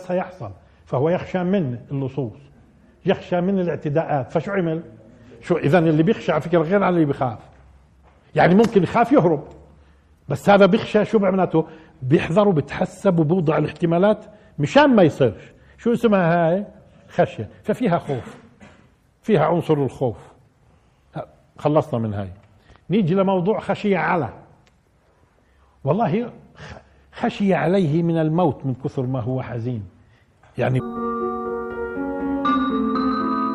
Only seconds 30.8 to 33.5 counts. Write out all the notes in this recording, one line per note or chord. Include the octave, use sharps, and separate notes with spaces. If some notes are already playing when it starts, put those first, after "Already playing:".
Already playing: A#3 F#4 D6
A#4
F#4
A#4
A#4
C#4
C#4
C4 D6
A3
C4 D#6
D#6
E4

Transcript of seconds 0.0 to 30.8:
سيحصل فهو يخشى من اللصوص يخشى من الاعتداءات. فشو عمل شو اذا اللي بيخشى على فكرة غير عن اللي بيخاف. يعني ممكن يخاف يهرب. بس هذا بيخشى شو معناته؟ بيحذر وبتحسب وبوضع الاحتمالات مشان ما يصيرش. شو اسمها هاي؟ خشية. ففيها خوف. فيها عنصر الخوف. خلصنا من هاي. نيجي لموضوع خشية على والله خشي عليه من الموت من كثر ما هو حزين. يعني